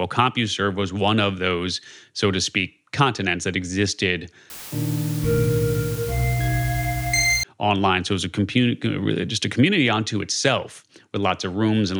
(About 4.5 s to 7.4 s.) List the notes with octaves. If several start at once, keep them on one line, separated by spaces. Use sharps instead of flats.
A#2 D#3 D4
B1 A2 A#4
B1 F5
G#1 D#4 G#6
C7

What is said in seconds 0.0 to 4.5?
Well, CompuServe was one of those, so to speak, continents that existed